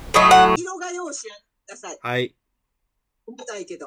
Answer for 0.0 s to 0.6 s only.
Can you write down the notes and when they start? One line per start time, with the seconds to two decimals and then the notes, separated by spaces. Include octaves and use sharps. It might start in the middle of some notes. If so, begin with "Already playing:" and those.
0.14 A2 F#3 A3 D#5
0.31 F#5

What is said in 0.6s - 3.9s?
色画用紙やください。はい。重たいけど。